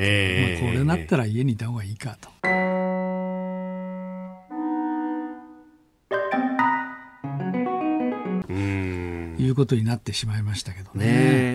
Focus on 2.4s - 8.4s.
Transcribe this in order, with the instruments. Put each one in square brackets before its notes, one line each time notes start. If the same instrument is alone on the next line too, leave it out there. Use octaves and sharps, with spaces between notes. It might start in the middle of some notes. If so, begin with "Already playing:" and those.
[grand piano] F#3 B6
[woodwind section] B3 D4 D#4
[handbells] G4 D5 D#5 C6 G6
B3 C4 D#5 G5 A6 D7
A#5 B5 D#6 F#6 A#6 B6
[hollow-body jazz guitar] C#3
F#3
B3
F#4
D#4
B3
G#4
F#3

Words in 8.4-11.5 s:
いうことになってしまいましたけどね。